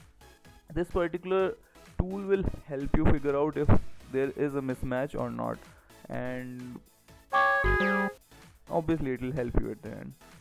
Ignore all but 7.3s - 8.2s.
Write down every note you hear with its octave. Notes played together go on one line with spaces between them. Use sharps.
C#5 G5 C#6 D6
G1 F#4 G#4
G3 C5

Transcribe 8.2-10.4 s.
obviously, it will help you at the end.